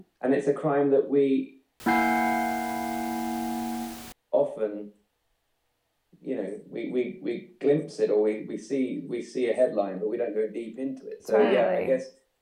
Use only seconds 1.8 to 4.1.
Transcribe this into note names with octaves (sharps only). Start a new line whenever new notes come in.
A#3 E4 F#5 G#5 G6 C7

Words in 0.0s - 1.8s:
and it's a crime that we